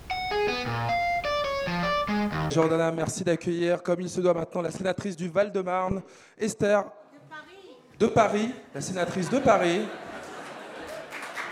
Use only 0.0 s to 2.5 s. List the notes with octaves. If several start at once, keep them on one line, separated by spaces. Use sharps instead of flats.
F#5
G#4
B3
A#2
F5
D5
C#5
F3
D5
G#3
D#2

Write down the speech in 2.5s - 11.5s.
Jordana. Merci d'accueillir, comme il se doit maintenant, la sénatrice du Val-de-Marne, Esther de Paris, la sénatrice de Paris,